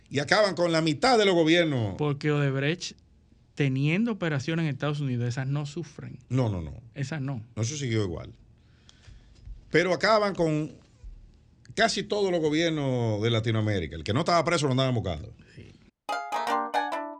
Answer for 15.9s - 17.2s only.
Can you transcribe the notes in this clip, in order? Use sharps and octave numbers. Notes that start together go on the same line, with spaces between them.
G#4 F5
A3 A#3 G#4
A#3 D4 G4 C6
D4 F#5 G#5
D4 E4